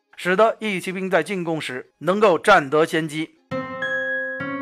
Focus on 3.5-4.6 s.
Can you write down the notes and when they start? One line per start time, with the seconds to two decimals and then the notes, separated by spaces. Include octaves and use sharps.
3.51 C4
3.82 G#6
4.40 C#4